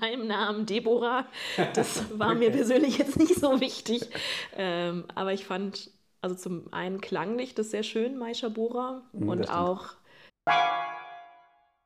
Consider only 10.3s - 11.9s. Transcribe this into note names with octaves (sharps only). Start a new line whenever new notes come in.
F5 F#5 G#5 B5 C#6 D6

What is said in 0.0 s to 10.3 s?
meinem Namen, Deborah. Das war mir persönlich jetzt nicht so wichtig. Ähm, aber ich fand, also zum einen klanglich das sehr schön, Maisha Bora. Mhm, und auch